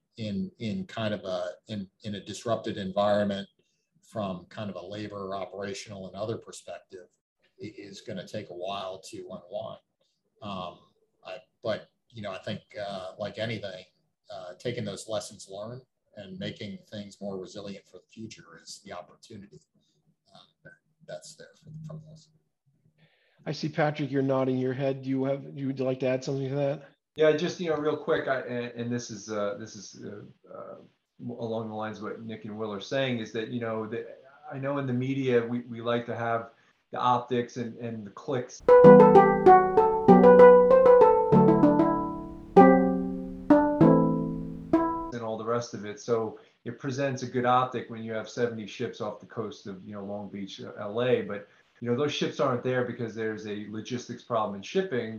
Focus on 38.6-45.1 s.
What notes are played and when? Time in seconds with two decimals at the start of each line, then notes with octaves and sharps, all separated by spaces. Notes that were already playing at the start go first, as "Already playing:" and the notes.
38.69 B4
38.84 E3 G3 B3 B4
39.00 A4
39.15 G4
39.46 F#4
39.77 A4
40.08 F#3 B3 G4
40.24 B4
40.39 B4
40.71 C5
40.86 B4
41.01 A4
41.32 D3 F#3 A3 A4
41.48 E4
41.63 D4
41.79 E4
42.56 F#3 C4 G4
43.50 D4
43.81 E3 A3 C4 E4
44.73 E4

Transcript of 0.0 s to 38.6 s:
in in kind of a in, in a disrupted environment from kind of a labor operational and other perspective is going to take a while to unwind um, I, but you know i think uh, like anything uh, taking those lessons learned and making things more resilient for the future is the opportunity uh, that's there for, from those. I see Patrick, you're nodding your head. Do you have, you would like to add something to that? Yeah, just, you know, real quick, I, and, and this is, uh, this is uh, uh, along the lines of what Nick and Will are saying is that, you know, the, I know in the media, we, we like to have the optics and, and the clicks